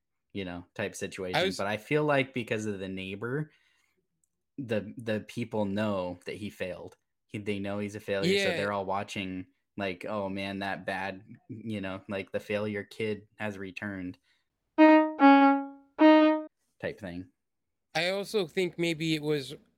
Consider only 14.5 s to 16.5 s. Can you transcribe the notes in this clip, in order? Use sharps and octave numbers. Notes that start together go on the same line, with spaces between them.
D#4
C#4
D#4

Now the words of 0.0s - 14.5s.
you know type situation. Was- but i feel like because of the neighbor the the people know that he failed he, they know he's a failure, so they're all watching like, oh man, that bad, you know, like the failure kid has returned,